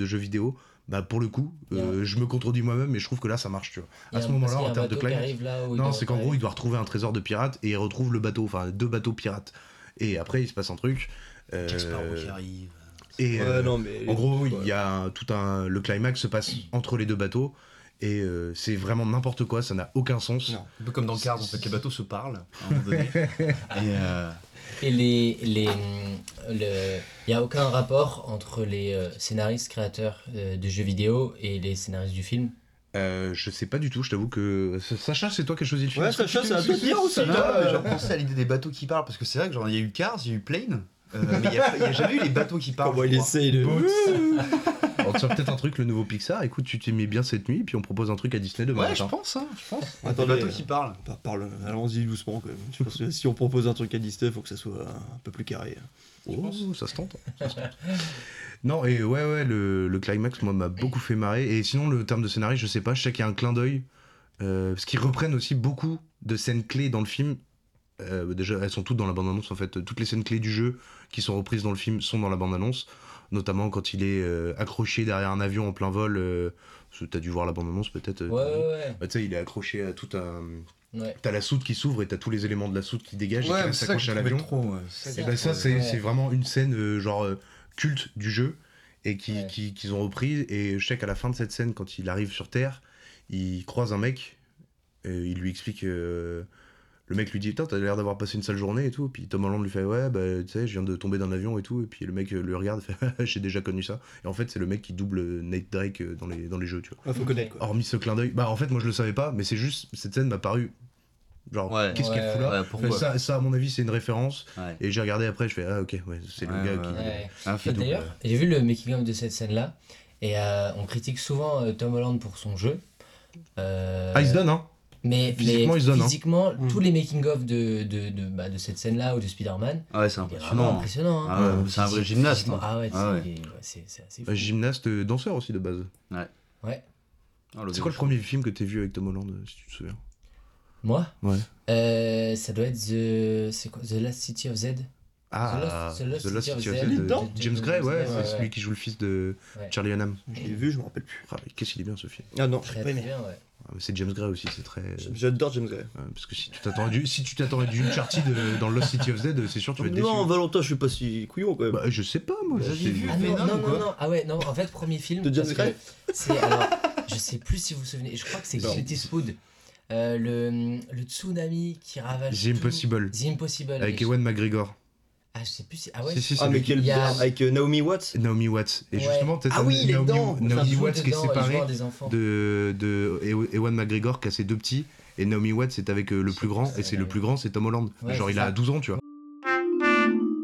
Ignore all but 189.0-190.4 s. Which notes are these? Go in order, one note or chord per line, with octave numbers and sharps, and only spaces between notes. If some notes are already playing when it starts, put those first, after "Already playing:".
Already playing: D4
C4 F4
F4
D#4
C4
A#3 D4
A3
D4
D#4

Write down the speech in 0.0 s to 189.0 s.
de jeu vidéo, bah pour le coup, euh, je me contredis moi-même, mais je trouve que là, ça marche, tu vois. À a ce moment-là, en termes de climax. arrive là où il Non, c'est qu'en gros, il doit retrouver un trésor de pirate et il retrouve le bateau, enfin deux bateaux pirates. Et après, il se passe un truc. Euh, Jack Sparrow qui arrive. et Ouais, euh, non, mais. en gros, Ouais. il y a un- tout un. Le climax se passe entre les deux bateaux. Et euh, c'est vraiment n'importe quoi, ça n'a aucun sens. Non. Un peu comme dans cadre, en fait, les bateaux se parlent à un moment donné. Et euh, Et les, les, le, il y a aucun rapport entre les euh, scénaristes créateurs euh, de jeux vidéo et les scénaristes du film? Euh, je sais pas du tout, je t'avoue que. Sacha, c'est toi qui as choisi le film? Ouais, Sacha, à toi de dire aussi. Euh, j'ai repensé à l'idée des bateaux qui parlent parce que c'est vrai que genre il y a eu Cars, il y a eu Plane, euh, mais il y a, il jamais eu les bateaux qui parlent. Comment il essaye de. On te sort peut-être un truc, le nouveau Pixar. Écoute, tu t'aimais bien cette nuit, puis on propose un truc à Disney demain Ouais, je pense, hein, je pense. Attendez, les bateaux euh, qui parlent. Par- parle, allons-y doucement quand même. Je pense que si on propose un truc à Disney, faut que ça soit un peu plus carré. Oh, ça se tente. ça se tente. non, et ouais, ouais, le, le climax, moi, m'a beaucoup fait marrer. Et sinon, le terme de scénario, je sais pas, je sais qu'il y a un clin d'œil. euh, parce qu'ils reprennent aussi beaucoup de scènes clés dans le film. Euh, déjà, elles sont toutes dans la bande-annonce, en fait. Toutes les scènes clés du jeu qui sont reprises dans le film sont dans la bande-annonce. Notamment quand il est euh, accroché derrière un avion en plein vol. Euh, t'as dû voir la bande-annonce, peut-être. euh, Ouais, ouais, ouais. Bah, tu sais, il est accroché à tout un. ouais. T'as la soute qui s'ouvre et t'as tous les éléments de la soute qui dégagent et Ouais, qui s'accrochent je à trouvais l'avion. Et ça c'est vraiment une scène euh, genre euh, culte du jeu et qui Ouais. qui- qu'ils ont reprise. Et je sais qu'à la fin de cette scène, quand il arrive sur Terre, il croise un mec. Et il lui explique. Le mec lui dit Putain, t'as l'air d'avoir passé une sale journée et tout. Puis Tom Holland lui fait Ouais, bah tu sais, je viens de tomber d'un avion et tout. Et puis le mec le regarde et fait J'ai déjà connu ça. Et en fait, c'est le mec qui double Nate Drake euh, dans les, dans les jeux, tu vois. Ah, faut connaître quoi. Hormis ce clin d'œil. Bah en fait, moi je le savais pas, mais c'est juste. Cette scène m'a paru. Genre, Ouais. qu'est-ce qu'elle fout là ouais, ça, ça, à mon avis, c'est une référence. Ouais. Et j'ai regardé après, je fais ah ok, ouais, c'est Ouais, le gars ouais, qui. Ouais. Un film. D'ailleurs, j'ai vu le making-of de cette scène-là, et euh, on critique souvent euh, Tom Holland pour son jeu. Euh, Ah, il se donne, hein Mais Physiquement, mais il se donne, hein. physiquement, Mm. tous les making-of de, de, de, bah, de cette scène-là ou de Spider-Man, Ah ouais, c'est est vraiment impressionnant. impressionnant. hein. Ah ouais, c'est un vrai gymnaste. hein. Ah ouais, Ah ouais. c'est- ouais, assez fou. Gymnaste, euh, danseur aussi de base. Ouais. Ah, C'est quoi le premier film que t'as vu avec Tom Holland, euh, si tu te souviens? Moi? Ouais. Euh, Ça doit être The, c'est quoi, The Last City of Z? Ah, The Lost- The Lost City of Z. De- de James Gray, ouais, Ouais, c'est celui qui joue le fils de Ouais. Charlie Hunnam. Je l'ai vu, je me rappelle plus. Ah, Qu'est-ce qu'il est bien ce film Ah non, Très j'ai pas très aimé. bien, ouais. Ah, C'est James Gray aussi, c'est très. J'adore James Gray. ouais, parce que si tu t'attendais du, si tu t'attendais du Uncharted euh, dans Lost City of Z, c'est sûr tu vas être déçu. Non, Valentin, je suis pas si couillon quand même. Bah, je sais pas moi. C'est- aviez vu Ah non, non, non, quoi non, ah ouais, non, en fait, premier film. De James Gray C'est, alors, je sais plus si vous vous souvenez, je crois que c'est Non. Clint Eastwood. Euh, le, le tsunami qui ravage. The tout. Impossible. The Impossible. Avec je- Ewan McGregor. Ah, je sais plus si. Ah ouais Si, si, Ah, c'est mais quel y a- bien Avec euh, Naomi Watts? Naomi Watts. Et Ouais. justement, peut-être Ah oui, il est Naomi, dedans. Naomi Watts qui est dedans, il joue séparé un des enfants. de, de Ew- Ewan McGregor qui a ses deux petits. Et Naomi Watts c'est avec euh, le plus grand. Et c'est le plus grand, c'est Tom Holland. Ouais, Genre il a ça. 12 ans, tu vois.